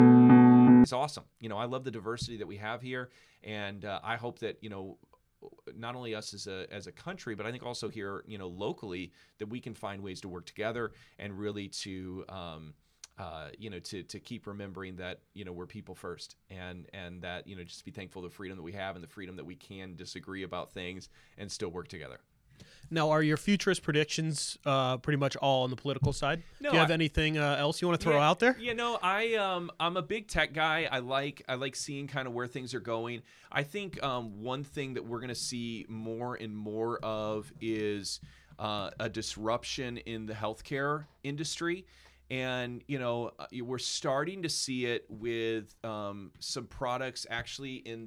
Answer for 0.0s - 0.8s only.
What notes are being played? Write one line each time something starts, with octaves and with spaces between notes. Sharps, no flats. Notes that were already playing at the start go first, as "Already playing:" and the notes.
Already playing: B2 A3
B2
B2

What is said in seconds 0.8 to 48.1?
is awesome. You know, I love the diversity that we have here, and uh, I hope that you know not only us as a as a country, but I think also here, you know, locally, that we can find ways to work together and really to, um, uh, you know, to to keep remembering that you know we're people first, and and that you know just be thankful the freedom that we have and the freedom that we can disagree about things and still work together. Now, are your futurist predictions uh, pretty much all on the political side? No, Do you have I- anything uh, else you want to throw Yeah, out there? You know, I um I'm a big tech guy. I like I like seeing kind of where things are going. I think um one thing that we're gonna see more and more of is uh, a disruption in the healthcare industry. And you know uh, we're starting to see it with um, some products actually in